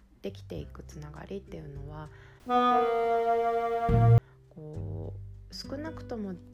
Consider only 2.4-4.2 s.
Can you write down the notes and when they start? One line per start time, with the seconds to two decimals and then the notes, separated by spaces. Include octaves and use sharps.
2.49 B3
2.72 A#3
3.89 A#2